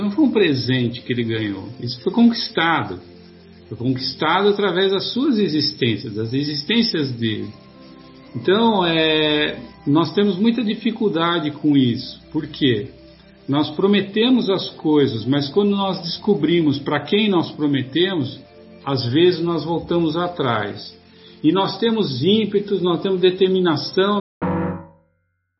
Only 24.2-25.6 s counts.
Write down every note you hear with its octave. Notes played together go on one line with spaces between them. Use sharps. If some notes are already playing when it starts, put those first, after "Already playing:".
F#1 F#2 E3